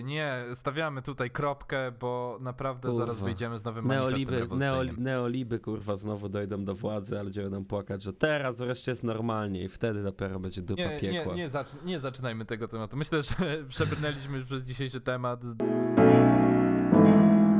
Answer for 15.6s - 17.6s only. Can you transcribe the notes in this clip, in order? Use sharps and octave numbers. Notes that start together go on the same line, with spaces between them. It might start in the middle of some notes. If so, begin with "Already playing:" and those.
Already playing: B2 A3 E4 G#4
B1 B2 A3 C#4
G#1 G#2 E3 A3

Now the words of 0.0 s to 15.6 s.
Nie, stawiamy tutaj kropkę, bo naprawdę zaraz wyjdziemy z nowym manifestem neoliby, neoli, neoliby kurwa znowu dojdą do władzy, ale nam płakać, że teraz wreszcie jest normalnie i wtedy dopiero będzie dupa Nie, nie, piekła. nie, zacz, nie zaczynajmy tego tematu. Myślę, że przebrnęliśmy już przez dzisiejszy temat.